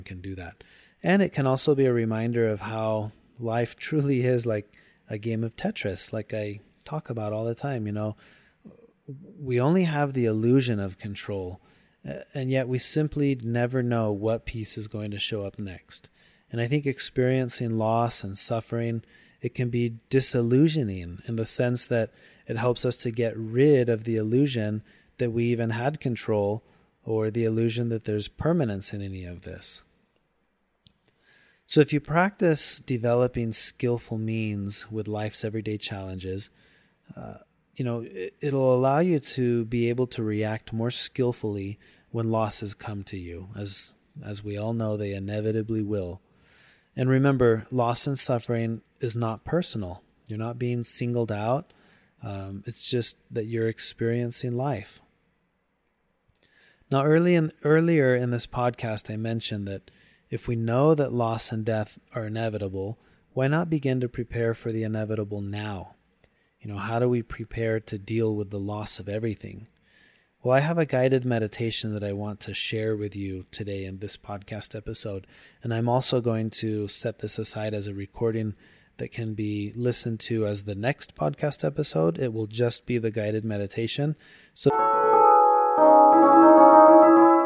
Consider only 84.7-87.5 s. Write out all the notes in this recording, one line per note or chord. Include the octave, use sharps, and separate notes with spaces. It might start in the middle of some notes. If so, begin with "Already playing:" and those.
Already playing: F#4 A4
C#5
B4
A4
G#4
D#4
C#4
E4
C#4
E4
D#4
C#4
D#4
E4
E4
E4